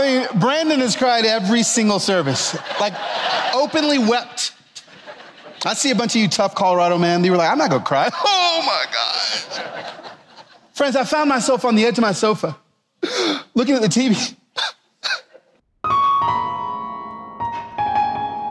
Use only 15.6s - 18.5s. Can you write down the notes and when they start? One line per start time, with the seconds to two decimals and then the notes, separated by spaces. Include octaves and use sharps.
15.84 D#6
15.90 C#6
16.22 A#5
16.28 B5
17.40 A#5
17.78 G#5
17.86 G5
17.95 G#5
18.15 G#5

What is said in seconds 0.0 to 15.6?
mean, Brandon has cried every single service, like openly wept. I see a bunch of you tough Colorado man. You were like, I'm not gonna cry. Oh my gosh. Friends, I found myself on the edge of my sofa, looking at the TV.